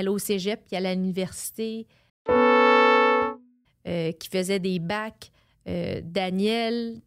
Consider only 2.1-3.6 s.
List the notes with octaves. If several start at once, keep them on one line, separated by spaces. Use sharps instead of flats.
B3 C#4 A4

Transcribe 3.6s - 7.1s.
euh, qui faisaient des bacs. Daniel,